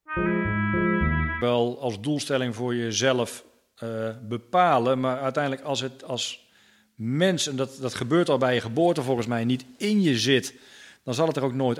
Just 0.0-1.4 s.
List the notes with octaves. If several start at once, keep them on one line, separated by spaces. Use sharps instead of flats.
D#4
F3 G#3
E4
G#2
F3 G#3
D#2